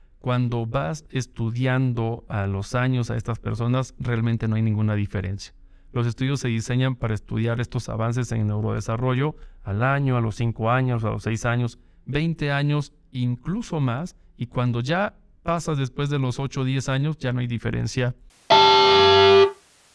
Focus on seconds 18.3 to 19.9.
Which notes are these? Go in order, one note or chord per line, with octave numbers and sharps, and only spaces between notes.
G4 A5